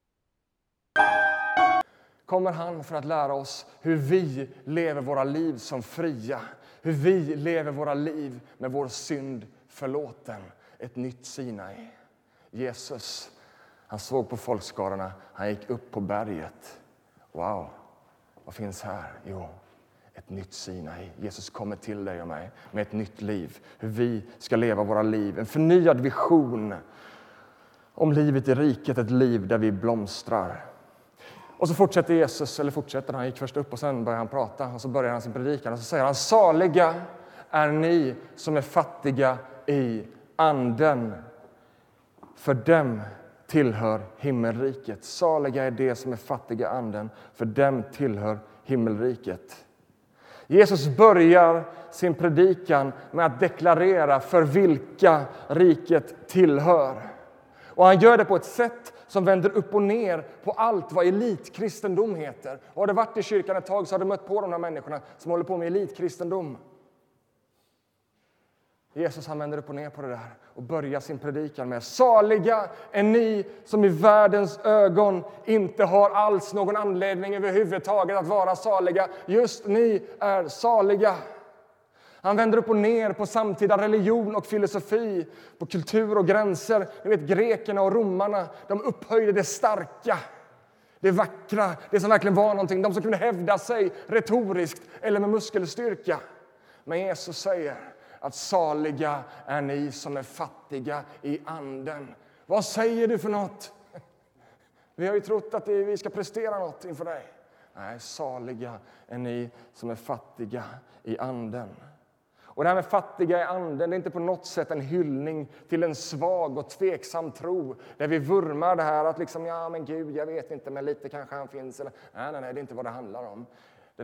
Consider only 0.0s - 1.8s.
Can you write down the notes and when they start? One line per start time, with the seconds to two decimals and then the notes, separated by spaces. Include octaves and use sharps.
0.96 D#5 G5 G#5 G6
1.57 E4 F#5 C#6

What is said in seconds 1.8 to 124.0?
Kommer han för att lära oss hur vi lever våra liv som fria, hur vi lever våra liv med vår synd förlåten. Ett nytt Sinai. Jesus, han såg på folkskarorna, han gick upp på berget. Wow, vad finns här? Jo, ett nytt Sinai. Jesus kommer till dig och mig med ett nytt liv. Hur vi ska leva våra liv. En förnyad vision om livet i riket, ett liv där vi blomstrar. Och så fortsätter Jesus, eller fortsätter, han gick först upp och sen börjar han prata och så börjar han sin predikan och så säger han saliga är ni som är fattiga i anden. För dem tillhör himmelriket. Saliga är de som är fattiga anden, för dem tillhör himmelriket. Jesus börjar sin predikan med att deklarera för vilka riket tillhör. Och Han gör det på ett sätt som vänder upp och ner på allt vad elitkristendom heter. Och har du varit i kyrkan ett tag så har du mött på de här människorna som håller på med elitkristendom. Jesus han vänder upp och ner på det där och börjar sin predikan med Saliga är ni som i världens ögon inte har alls någon anledning överhuvudtaget att vara saliga. Just ni är saliga. Han vänder upp och ner på samtida religion och filosofi, på kultur och gränser. Ni vet, grekerna och romarna de upphöjde det starka, det vackra, det som verkligen var någonting. De som kunde hävda sig retoriskt eller med muskelstyrka. Men Jesus säger att saliga är ni som är fattiga i anden. Vad säger du för något? Vi har ju trott att vi ska prestera något inför dig. Nej, saliga är ni som är fattiga i anden. Och det här med fattiga i anden det är inte på något sätt en hyllning till en svag och tveksam tro där vi vurmar det här att liksom, ja men Gud, jag vet inte, men lite kanske han finns. Eller, nej, nej, nej, det är inte vad det handlar om. Det